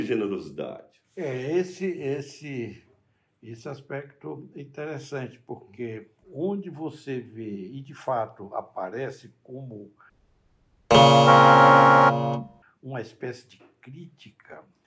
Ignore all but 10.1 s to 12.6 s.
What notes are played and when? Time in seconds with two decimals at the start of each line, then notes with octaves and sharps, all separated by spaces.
10.91 A#2 C#3
11.27 C4 C#4 A#4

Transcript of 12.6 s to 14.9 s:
uma espécie de crítica,